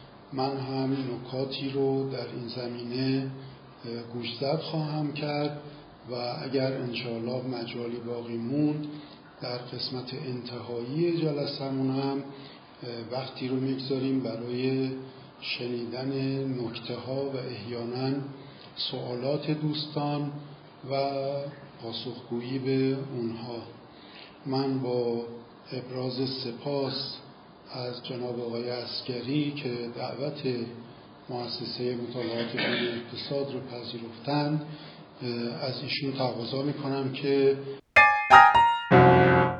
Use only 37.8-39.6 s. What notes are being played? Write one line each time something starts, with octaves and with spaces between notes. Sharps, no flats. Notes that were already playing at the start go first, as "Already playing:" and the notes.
G#5 D6 A6 C7 D#7
G5 G#5 A#5 D#6 F6 A#6
A#5
F1 C2 F#2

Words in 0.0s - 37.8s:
من هم نکاتی رو در این زمینه گوشزد خواهم کرد و اگر انشاءالله مجالی باقی موند در قسمت انتهایی جلسمون هم وقتی رو می‌گذاریم برای شنیدن نکته ها و احیانا سوالات دوستان و پاسخگویی به اونها. من با ابراز سپاس از جناب آقای اسکری که دعوت مؤسسه مطالعات اقتصاد رو پذیرفتند از ایشون تقاضا می‌کنم که